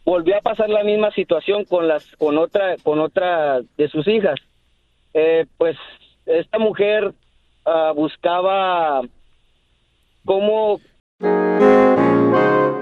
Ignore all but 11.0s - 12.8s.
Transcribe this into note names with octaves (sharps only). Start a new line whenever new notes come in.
F#3 A#3 D#4 G#4
G#3 C4 F#4
A#2 F3 G#3 C#4
C#3 G#3 D#4 F#4 C5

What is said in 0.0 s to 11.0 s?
volvió a pasar la misma situación con las, con otra, con otra de sus hijas. Eh, pues esta mujer ah, buscaba cómo